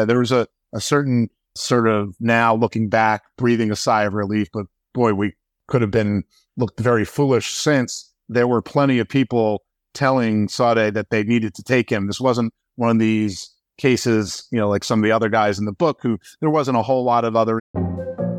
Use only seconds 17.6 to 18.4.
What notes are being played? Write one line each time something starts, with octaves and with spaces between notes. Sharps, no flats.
F#2 F3 G#3 C4 F#4
C5
A#2 F3 A#3 C#5